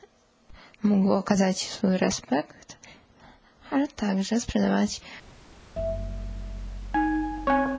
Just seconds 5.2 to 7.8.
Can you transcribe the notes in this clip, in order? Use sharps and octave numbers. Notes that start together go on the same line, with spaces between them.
F#1 G3 E5
D#4 G#5
C4 C#5 G#5 F#6 G#6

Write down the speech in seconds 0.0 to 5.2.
mógł okazać swój respekt, ale także sprzedawać